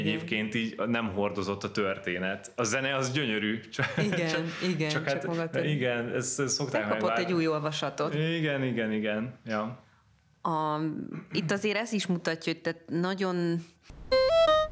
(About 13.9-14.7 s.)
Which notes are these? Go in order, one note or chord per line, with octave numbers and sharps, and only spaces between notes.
C5
E5
D#5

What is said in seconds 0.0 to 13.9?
egyébként így nem hordozott a történet. A zene az gyönyörű. Csak, igen, csak, igen. Csak, csak hát, igen, ezt, ezt szokták Kapott egy új olvasatot. Igen, igen, igen. Ja. A, itt azért ez is mutatja, hogy tehát nagyon